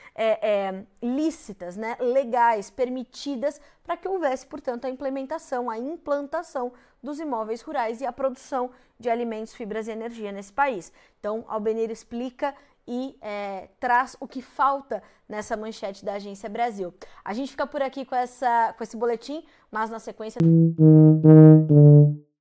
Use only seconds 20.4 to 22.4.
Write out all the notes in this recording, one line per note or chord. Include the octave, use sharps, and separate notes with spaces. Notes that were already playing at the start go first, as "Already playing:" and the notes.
Already playing: E3
D#3
D#3
D3